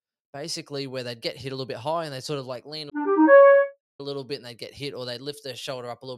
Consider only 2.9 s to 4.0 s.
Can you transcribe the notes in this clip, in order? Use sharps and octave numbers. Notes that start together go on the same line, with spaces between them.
D4
G4
D#4
C#5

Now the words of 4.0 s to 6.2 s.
a little bit and they'd get hit or they'd lift their shoulder up a little